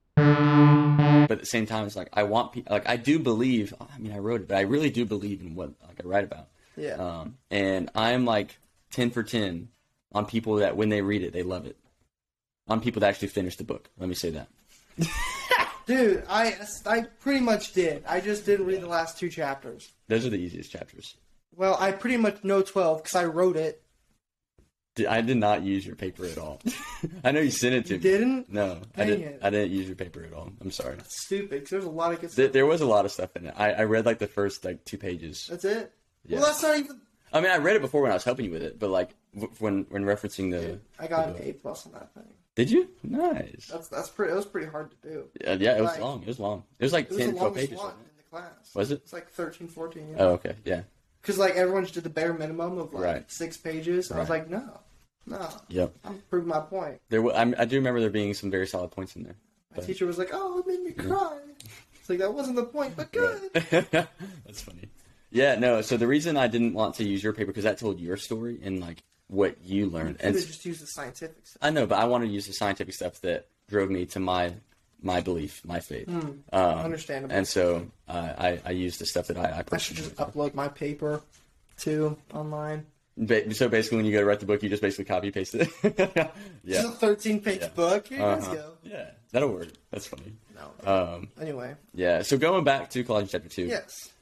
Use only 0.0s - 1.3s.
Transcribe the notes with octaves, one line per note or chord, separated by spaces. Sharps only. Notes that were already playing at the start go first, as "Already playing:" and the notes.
D3
D3